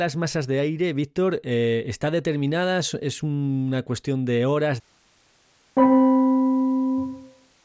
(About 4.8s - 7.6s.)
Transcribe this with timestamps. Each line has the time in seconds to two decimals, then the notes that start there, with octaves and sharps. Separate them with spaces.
5.77 C4 C5 B5